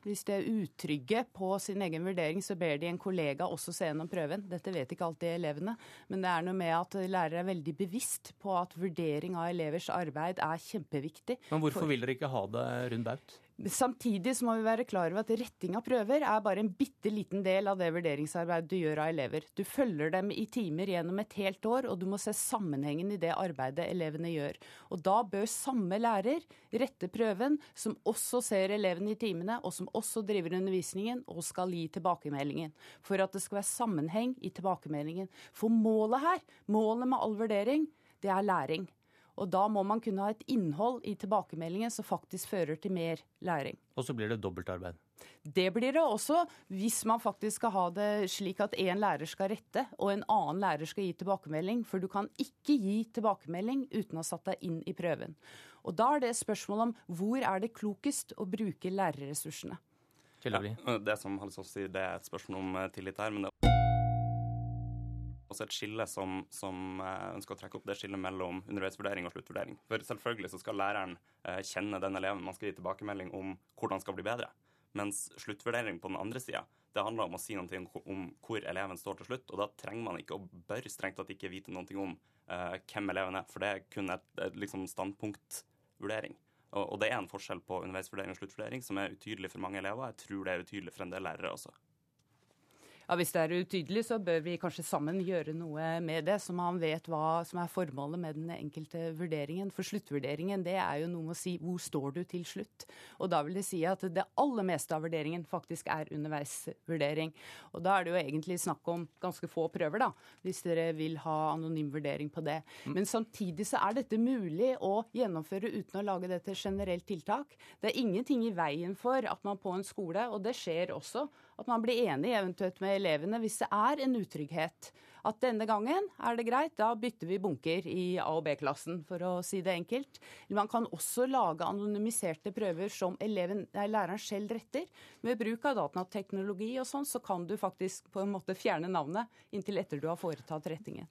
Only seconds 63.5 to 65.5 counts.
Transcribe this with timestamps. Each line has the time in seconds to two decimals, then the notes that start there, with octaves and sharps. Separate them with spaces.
63.63 A#1 F5 F#5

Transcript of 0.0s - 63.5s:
Hvis de er utrygge på sin egen vurdering, så ber de en kollega også se gjennom prøven. Dette vet ikke alltid elevene, men det er noe med at lærere er veldig bevisst på at vurdering av elevers arbeid er kjempeviktig. Men hvorfor vil dere ikke ha det rundt baut? Samtidig så må vi være klar over at retting av prøver er bare en bitte liten del av det vurderingsarbeidet du gjør av elever. Du følger dem i timer gjennom et helt år, og du må se sammenhengen i det arbeidet elevene gjør. Og da bør samme lærer rette prøven, som også ser elevene i timene, og som også driver undervisningen og skal gi tilbakemeldingen. For at det skal være sammenheng i tilbakemeldingen. For målet her, målet med all vurdering, det er læring. Og da må man kunne ha et innhold i tilbakemeldingen som faktisk fører til mer læring. Og så blir det dobbeltarbeid? Det blir det også hvis man faktisk skal ha det slik at én lærer skal rette og en annen lærer skal gi tilbakemelding. For du kan ikke gi tilbakemelding uten å ha satt deg inn i prøven. Og da er det spørsmålet om hvor er det klokest å bruke lærerressursene. Ja, det som Halsås sier, det er et spørsmål om eh, tillit her, men det